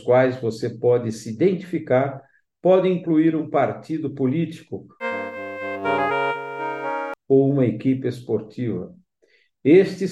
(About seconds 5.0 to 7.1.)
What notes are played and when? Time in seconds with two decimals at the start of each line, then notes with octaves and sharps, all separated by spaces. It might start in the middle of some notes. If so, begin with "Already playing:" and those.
Already playing: A#3 C5
5.11 G2
5.36 G2
5.60 G2
5.85 C#3 A#4
5.97 G#4
6.09 C#3 A#4
6.34 C#3
6.59 D#4
6.83 C#4